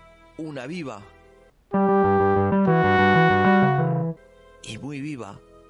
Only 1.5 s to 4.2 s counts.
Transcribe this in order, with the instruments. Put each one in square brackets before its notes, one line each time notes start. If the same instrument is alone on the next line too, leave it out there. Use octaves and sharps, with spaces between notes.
[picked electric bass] G3 [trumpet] G4
[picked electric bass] G3
G2
G2
G2
G3
[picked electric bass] E3 [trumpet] F#4
[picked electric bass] G2
G2
E3
G2
G3
C#3
E3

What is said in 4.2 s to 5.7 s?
y muy viva,